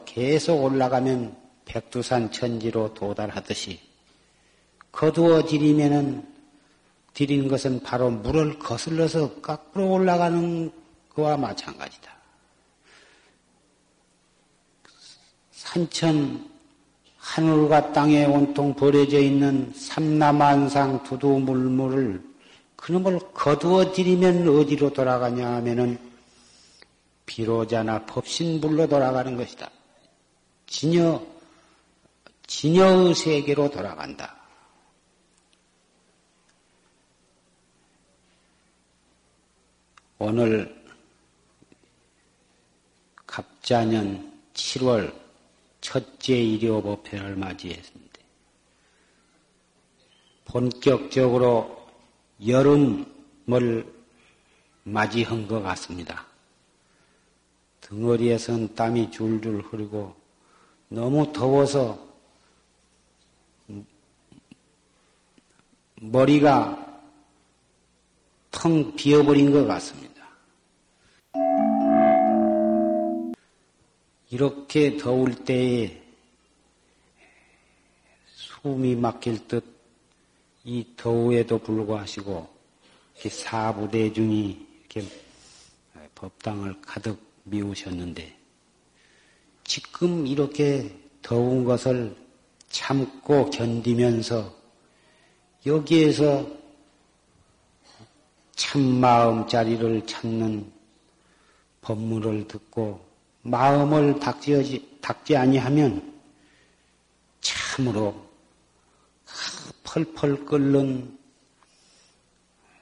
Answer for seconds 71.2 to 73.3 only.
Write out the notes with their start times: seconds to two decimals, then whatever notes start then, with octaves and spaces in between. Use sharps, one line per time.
71.34 C#4 E5 F#5
71.57 A3 F5 G5
71.80 E4 E5 F#5
72.05 A3
72.27 E4 D#5 F5
72.51 E4
72.74 B3
72.97 B3